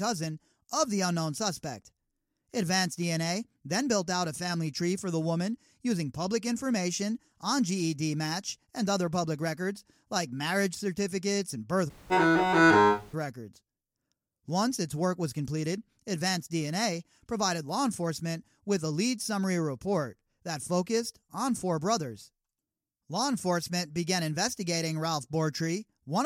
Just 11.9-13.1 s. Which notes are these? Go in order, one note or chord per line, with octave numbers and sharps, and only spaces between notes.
F#3
E3
F#3
E3
G#2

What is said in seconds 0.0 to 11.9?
cousin of the unknown suspect. Advanced DNA then built out a family tree for the woman using public information on GEDmatch and other public records like marriage certificates and birth